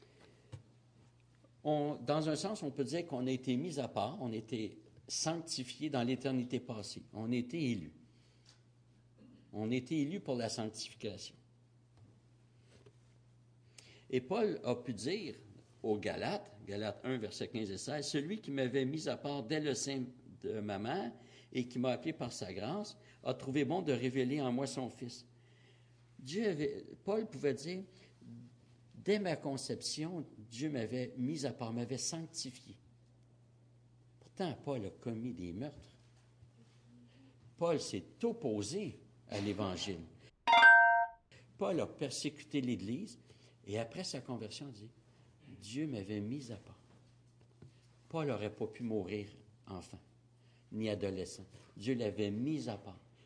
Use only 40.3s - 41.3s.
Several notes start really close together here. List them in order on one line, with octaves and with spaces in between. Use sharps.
A#5 F5 D6 G6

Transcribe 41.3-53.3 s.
Paul a persécuté l'Église et après sa conversion, dit, Dieu m'avait mis à part. Paul n'aurait pas pu mourir enfant, ni adolescent. Dieu l'avait mis à part.